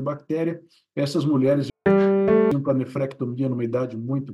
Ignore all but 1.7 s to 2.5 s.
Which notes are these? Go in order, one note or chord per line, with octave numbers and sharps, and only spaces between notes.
G3
A3